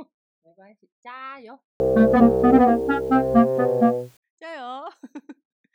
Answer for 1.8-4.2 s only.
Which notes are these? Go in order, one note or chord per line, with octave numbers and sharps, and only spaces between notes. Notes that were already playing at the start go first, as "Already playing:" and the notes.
Already playing: C2
A3
B3
C2 A#3
B3
C4
B3
C2 A#3
C#4
C3 C4
A#3
B2 B3
A#3